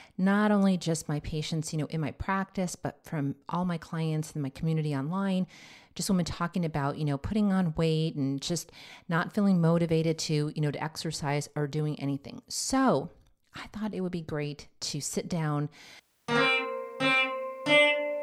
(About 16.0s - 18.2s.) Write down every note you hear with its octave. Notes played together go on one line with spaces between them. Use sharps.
A#3
C4
C4
D4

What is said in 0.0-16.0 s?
not only just my patients, you know, in my practice, but from all my clients in my community online, just women talking about, you know, putting on weight and just not feeling motivated to, you know, to exercise or doing anything. So I thought it would be great to sit down